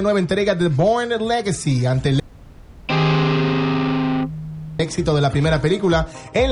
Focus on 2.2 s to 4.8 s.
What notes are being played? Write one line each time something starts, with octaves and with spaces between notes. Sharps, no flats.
D#3 C4 G4 G#4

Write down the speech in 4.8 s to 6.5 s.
éxito de la primera película en